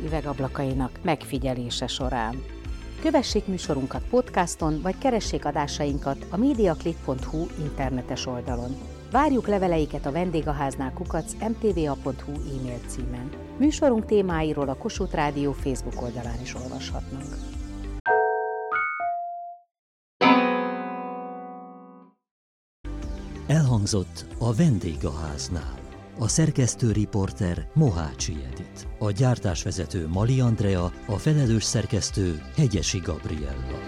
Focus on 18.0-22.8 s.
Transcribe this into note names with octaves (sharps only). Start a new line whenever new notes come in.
A4 B4 E5 F#5 A#5 G6
D#6 F6 F#6 C#7
F5
F#3 G#3 B3 C4 B4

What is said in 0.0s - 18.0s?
üvegablakainak megfigyelése során. Kövessék műsorunkat podcaston, vagy keressék adásainkat a mediaclick.hu internetes oldalon. Várjuk leveleiket a vendégháznál kukac mtva.hu e-mail címen. Műsorunk témáiról a Kossuth Rádió Facebook oldalán is olvashatnak.